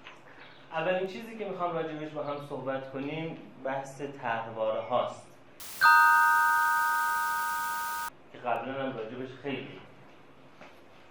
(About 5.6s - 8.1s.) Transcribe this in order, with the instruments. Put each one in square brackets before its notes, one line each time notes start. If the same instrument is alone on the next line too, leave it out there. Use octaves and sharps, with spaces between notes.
[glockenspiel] A#5 D#6 F#6 G6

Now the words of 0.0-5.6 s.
اولین چیزی که می‌خوام راجبش با هم صحبت کنیم بحث طرحواره هاست